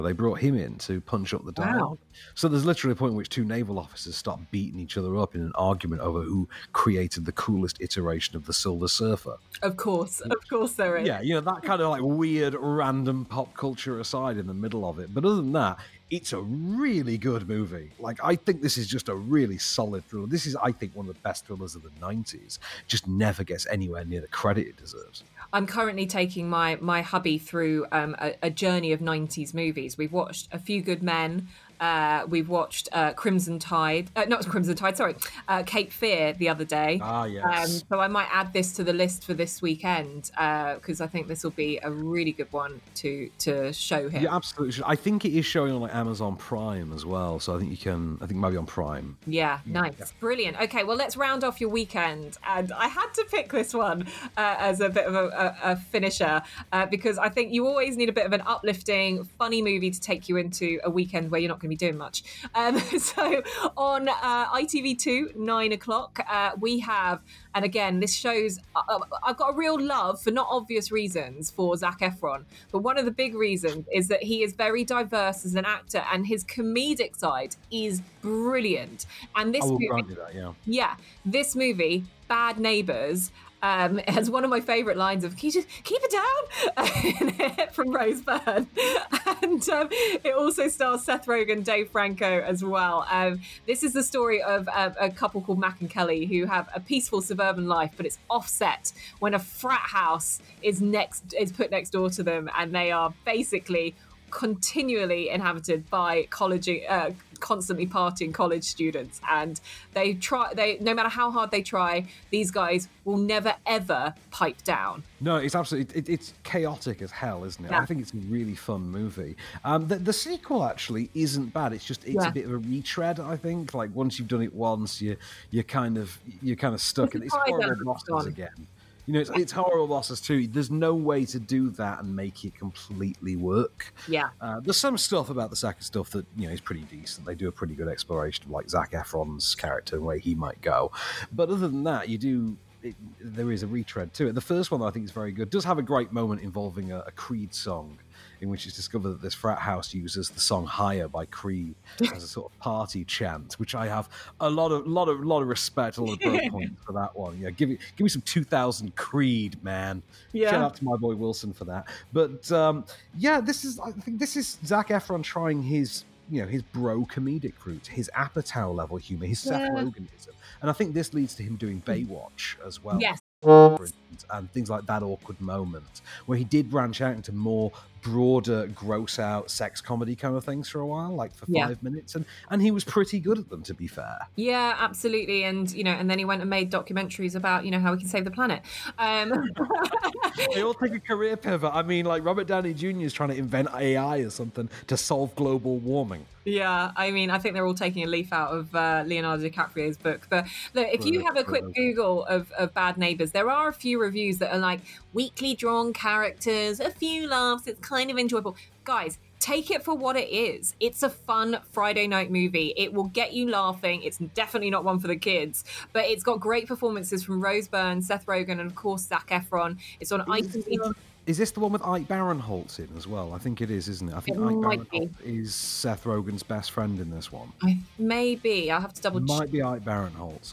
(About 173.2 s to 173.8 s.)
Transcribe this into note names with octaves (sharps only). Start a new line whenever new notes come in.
D#3